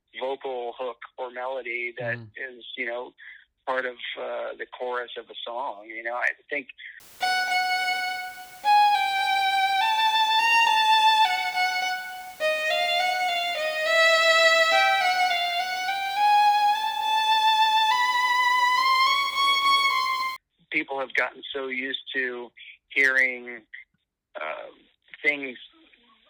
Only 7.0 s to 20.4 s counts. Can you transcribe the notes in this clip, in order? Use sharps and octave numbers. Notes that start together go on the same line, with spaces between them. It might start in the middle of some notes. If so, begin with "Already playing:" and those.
F#5
F#5
G#5
G5
A5
A#5
A5
F#5
F#5
D#5
F5
F#5
F5
D#5
E5
G5
F#5
F5
F#5
G5
G#5
A5
A5
B5
C6
C#6
C#6
C#6
C6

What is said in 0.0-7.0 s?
vocal hook or melody that mm. is, you know, part of uh, the chorus of a song. You know, I think